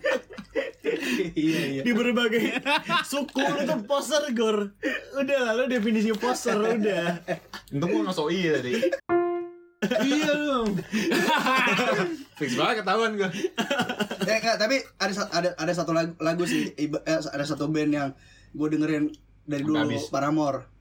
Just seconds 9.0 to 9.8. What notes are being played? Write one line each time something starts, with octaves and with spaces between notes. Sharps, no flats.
F4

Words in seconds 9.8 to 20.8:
iya dong. Fix banget ketahuan gue. Eh enggak, tapi ada ada ada satu lagu, lagu sih eh, ada satu band yang gue dengerin dari dulu habis. Paramore.